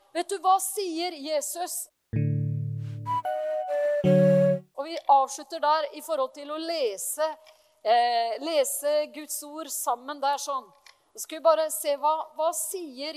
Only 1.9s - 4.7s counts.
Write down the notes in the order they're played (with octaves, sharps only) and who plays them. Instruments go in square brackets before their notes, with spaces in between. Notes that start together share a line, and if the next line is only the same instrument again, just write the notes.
[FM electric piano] A2 D3
[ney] B5
[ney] D#5 [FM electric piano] F#5
[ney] D5
[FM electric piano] D3 F#3 [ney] C#5